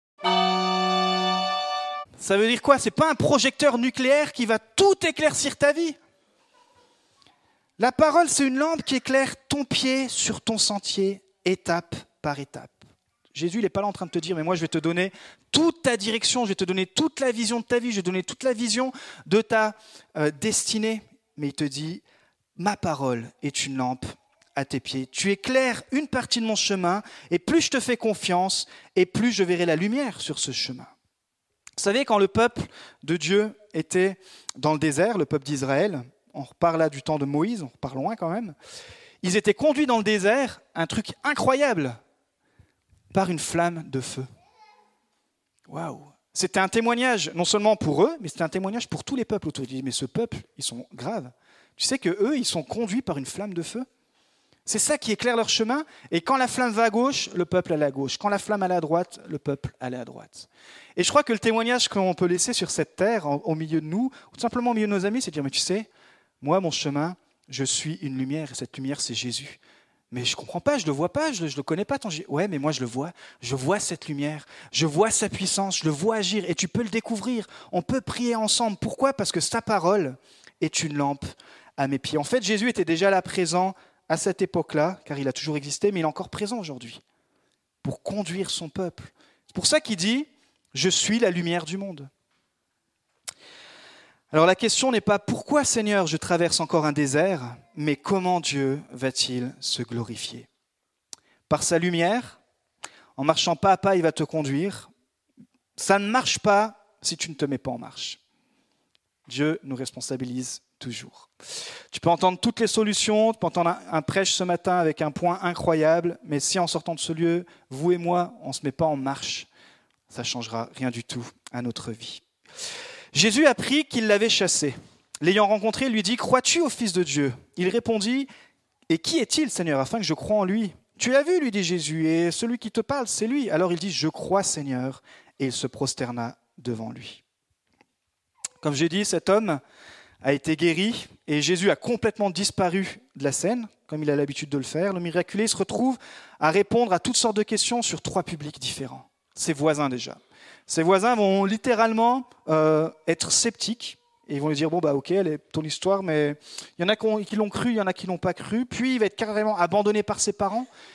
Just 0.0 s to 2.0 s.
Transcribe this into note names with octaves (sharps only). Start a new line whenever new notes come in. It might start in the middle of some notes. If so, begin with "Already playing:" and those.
F#3 D5 F5 F#5 A5 A#5 D#6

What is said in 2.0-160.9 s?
Ça veut dire quoi? C'est pas un projecteur nucléaire qui va tout éclaircir ta vie. La parole, c'est une lampe qui éclaire ton pied sur ton sentier, étape par étape. Jésus, il n'est pas là en train de te dire, mais moi, je vais te donner toute ta direction, je vais te donner toute la vision de ta vie, je vais te donner toute la vision de ta euh, destinée. Mais il te dit, ma parole est une lampe à tes pieds. Tu éclaires une partie de mon chemin, et plus je te fais confiance, et plus je verrai la lumière sur ce chemin. Vous savez, quand le peuple de Dieu était dans le désert, le peuple d'Israël, on repart là du temps de Moïse, on repart loin quand même, ils étaient conduits dans le désert, un truc incroyable, par une flamme de feu. Waouh C'était un témoignage, non seulement pour eux, mais c'était un témoignage pour tous les peuples autour. Ils mais ce peuple, ils sont graves. Tu sais que eux, ils sont conduits par une flamme de feu? C'est ça qui éclaire leur chemin. Et quand la flamme va à gauche, le peuple allait à gauche. Quand la flamme allait à droite, le peuple allait à droite. Et je crois que le témoignage qu'on peut laisser sur cette terre, au milieu de nous, ou tout simplement au milieu de nos amis, c'est de dire, mais tu sais, moi, mon chemin, je suis une lumière, et cette lumière, c'est Jésus. Mais je ne comprends pas, je ne le vois pas, je ne le, connais pas. Ton... Ouais, mais moi, je le vois. Je vois cette lumière, je vois sa puissance, je le vois agir, et tu peux le découvrir. On peut prier ensemble. Pourquoi? Parce que sa parole est une lampe à mes pieds. En fait, Jésus était déjà là présent à cette époque-là, car il a toujours existé, mais il est encore présent aujourd'hui. pour conduire son peuple. C'est pour ça qu'il dit, je suis la lumière du monde. Alors la question n'est pas pourquoi Seigneur je traverse encore un désert, mais comment Dieu va-t-il se glorifier? Par sa lumière, en marchant pas à pas, il va te conduire. Ça ne marche pas si tu ne te mets pas en marche. Dieu nous responsabilise toujours. Tu peux entendre toutes les solutions, tu peux entendre un, prêche ce matin avec un point incroyable, mais si en sortant de ce lieu, vous et moi, on ne se met pas en marche, ça changera rien du tout à notre vie. Jésus apprit qu'il l'avait chassé. L'ayant rencontré, il lui dit, Crois-tu au Fils de Dieu? Il répondit, Et qui est-il, Seigneur, afin que je croie en lui Tu l'as vu, lui dit Jésus, et celui qui te parle, c'est lui. Alors il dit, Je crois, Seigneur, et il se prosterna devant lui. Comme j'ai dit, cet homme a été guéri et Jésus a complètement disparu de la scène, comme il a l'habitude de le faire. Le miraculé se retrouve à répondre à toutes sortes de questions sur trois publics différents. Ses voisins déjà. Ses voisins vont littéralement euh, être sceptiques et ils vont lui dire bon bah ok, elle est ton histoire, mais il y en a qui l'ont cru, il y en a qui l'ont pas cru. Puis il va être carrément abandonné par ses parents.